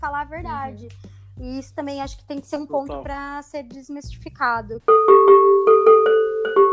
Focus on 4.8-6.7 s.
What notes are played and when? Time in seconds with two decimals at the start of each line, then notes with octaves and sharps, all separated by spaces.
4.88 A4
5.08 G4
5.28 G4
5.67 A4
5.87 A4
6.06 C5
6.45 C5
6.56 G4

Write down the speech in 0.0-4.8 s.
falar a verdade. E isso também acho que tem que ser um ponto Total. para ser desmistificado.